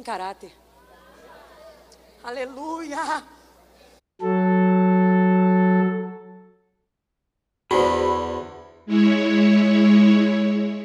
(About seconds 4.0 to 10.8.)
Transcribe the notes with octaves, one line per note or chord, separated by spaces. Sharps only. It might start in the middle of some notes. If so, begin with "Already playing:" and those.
F#3 A4
E2 D3 E3 F#4 G#4 C5 B5
G#3 E4 C#5